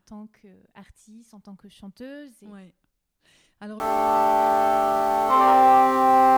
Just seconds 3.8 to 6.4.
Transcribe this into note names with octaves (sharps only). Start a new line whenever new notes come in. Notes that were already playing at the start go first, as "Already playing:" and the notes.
Already playing: A3 D4 G4 A4
C4 G4 C5
D5
A#4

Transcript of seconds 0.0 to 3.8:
tant qu'artiste, en tant que chanteuse et... Alors